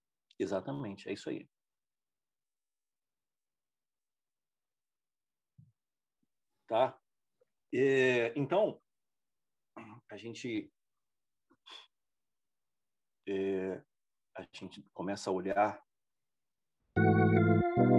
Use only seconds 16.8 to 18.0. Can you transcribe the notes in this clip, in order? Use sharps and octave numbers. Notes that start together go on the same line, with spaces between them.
G#2 E3 A3 F#4 F#5
F4 F5
B2 G3 B3 D#4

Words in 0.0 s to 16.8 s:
Exatamente, é isso aí. Tá? É, então, a gente é, a gente começa a olhar